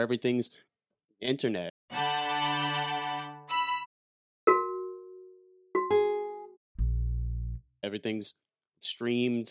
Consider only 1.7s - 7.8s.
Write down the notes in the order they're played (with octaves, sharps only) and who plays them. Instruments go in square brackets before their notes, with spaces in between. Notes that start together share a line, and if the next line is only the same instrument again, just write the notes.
[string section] D3 F#5 A5 B5 D6 G6
B5 E6
[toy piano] F#4 A#4
F#4
[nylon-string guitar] G#4
[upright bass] A#1